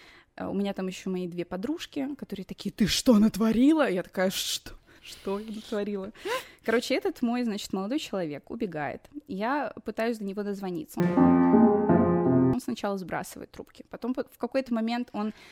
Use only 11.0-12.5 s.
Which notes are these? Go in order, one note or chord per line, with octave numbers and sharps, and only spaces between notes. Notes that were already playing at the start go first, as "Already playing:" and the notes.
Already playing: F3
F2
G#3
F3
C3